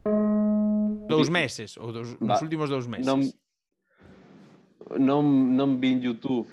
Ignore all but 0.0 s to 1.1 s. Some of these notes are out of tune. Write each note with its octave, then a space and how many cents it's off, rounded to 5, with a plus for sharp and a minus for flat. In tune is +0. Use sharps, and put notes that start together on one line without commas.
G#3 +30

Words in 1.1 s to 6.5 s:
non, dous meses, ou dos, va, nos últimos dous meses. Non, non, non vin YouTube